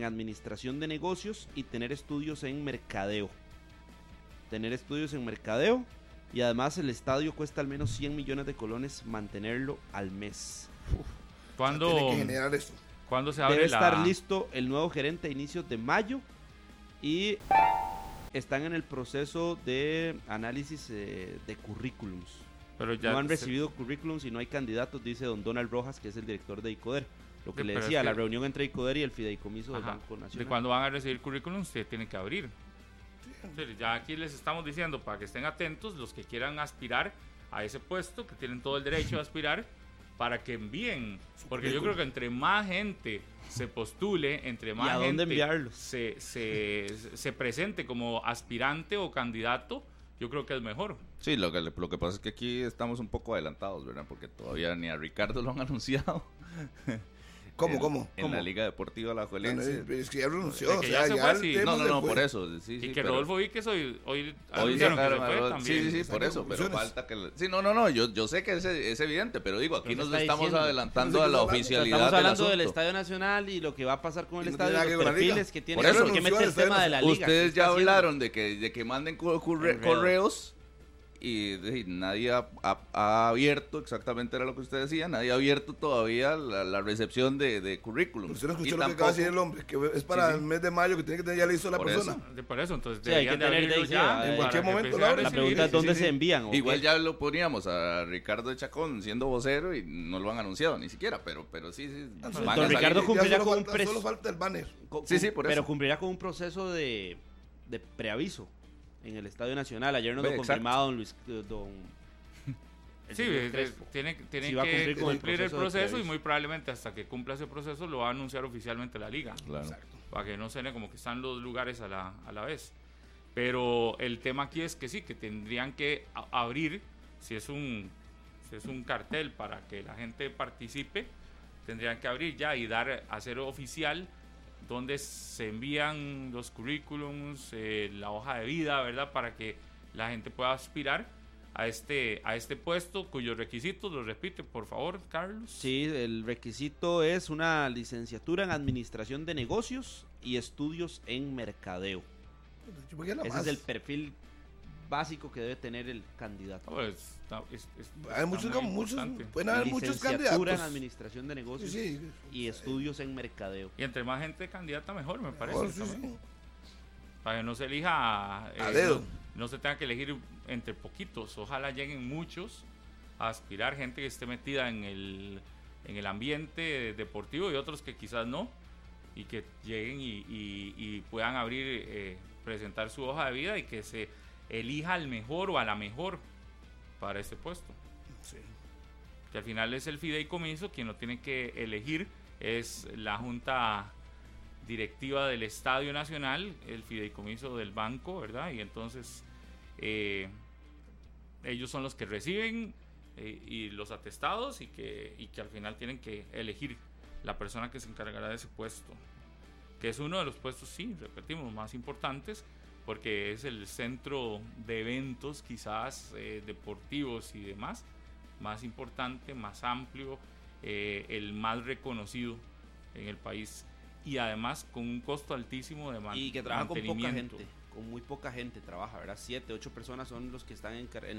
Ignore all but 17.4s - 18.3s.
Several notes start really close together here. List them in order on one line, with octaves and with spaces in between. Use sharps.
G5 A5 F5 A#5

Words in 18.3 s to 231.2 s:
están en el proceso de análisis eh, de currículums. Pero ya no han se- recibido currículums y no hay candidatos, dice don Donald Rojas, que es el director de ICODER. Lo que Sí, le es decía, que- la reunión entre ICODER y el fideicomiso del Ajá. Banco de Nacional. cuando van a recibir currículum se tiene que abrir. Sí, ya aquí les estamos diciendo para que estén atentos los que quieran aspirar a ese puesto, que tienen todo el derecho a aspirar, para que envíen. Porque yo creo que entre más gente se postule, entre más a dónde gente enviarlos? se, se, se presente como aspirante o candidato, yo creo que es mejor. Sí, lo que, lo que pasa es que aquí estamos un poco adelantados, ¿verdad? Porque todavía ni a Ricardo lo han anunciado. ¿Cómo, en, cómo? En ¿Cómo? la Liga Deportiva No, no, Alajuelense. es que ya renunció. O que sea, ya se ya fue, sí. No, no, no, por eso. Sí, y sí, que pero- Rodolfo Víquez hoy, hoy Hoy se fue Rod- también. Sí, sí, sí, por eso, pero falta que... Sí, no, no, no, yo, yo sé que es, es evidente, pero digo, aquí Pero nos ¿qué está estamos diciendo? adelantando No a la oficialidad Estamos hablando del del. Estadio Nacional y lo que va a pasar con el Y no estadio, nada los la perfiles que tiene. Por eso ¿Por qué mete el tema de la liga? Ustedes ¿Qué está ya hablaron de que, de que manden correos y, y nadie ha, ha- ha abierto, exactamente era lo que usted decía, nadie ha abierto todavía la, la recepción de, de currículum. Usted no Y escuchó lo que acaba de decir el hombre, que es para Sí, sí. el mes de mayo que tiene que tener ya listo la Por persona. eso. De- Por eso, entonces Sí, hay que tener ya para en cualquier momento. La pregunta es dónde sí. se envían. ¿o Igual qué? ya lo poníamos a Ricardo de Chacón siendo vocero y no lo han anunciado ni siquiera, pero, pero sí, sí. Ah, van Don a Don salir. Ricardo cumplirá con un falta- pres- Solo falta el banner. Sí, sí, por Pero eso. cumplirá con un proceso de, de preaviso en el Estadio Nacional. Ayer nos Ve, lo confirmaba don Luis. eh, Don, Sí, eh, tiene, Sí que cumplir el proceso y muy probablemente hasta que cumpla ese proceso lo va a anunciar oficialmente la liga. Claro. Para que no suene como que están los lugares a la, a la vez. Pero el tema aquí es que sí, que tendrían que abrir, si es un si es un cartel para que la gente participe, tendrían que abrir ya y dar, hacer oficial donde se envían los currículums, eh, la hoja de vida, ¿verdad? Para que la gente pueda aspirar a este, a este puesto cuyos requisitos, los repite, por favor, Carlos. Sí, el requisito es una licenciatura en Administración de Negocios y estudios en Mercadeo. La Ese más. es el perfil básico que debe tener el candidato. No, pues, está- es- es- Hay está muchos, muchos, pueden haber muchos Licenciatura en candidatos. Administración de Negocios Sí, sí. y estudios en Mercadeo. Y entre más gente candidata, mejor, me parece. Mejor, sí, también. sí. Para que no se elija. eh, A dedo. No, no se tenga que elegir entre poquitos. Ojalá lleguen muchos a aspirar, gente que esté metida en el, en el ambiente deportivo y otros que quizás no. Y que lleguen y, y- y puedan abrir, eh, presentar su hoja de vida y que se elija al mejor o a la mejor para este puesto. Sí. que al final es el fideicomiso, quien lo tiene que elegir es la junta directiva del Estadio Nacional, el fideicomiso del banco, ¿verdad? Y entonces eh, ellos son los que reciben eh, y los atestados y que, y que al final tienen que elegir la persona que se encargará de ese puesto, que es uno de los puestos, sí, repetimos, más importantes, porque es el centro de eventos quizás eh, deportivos y demás, más importante, más amplio, eh, el más reconocido en el país y además con un costo altísimo de man- Y que trabaja con poca mantenimiento. gente, con muy poca gente trabaja, ¿verdad? Siete, ocho personas son los que están en, en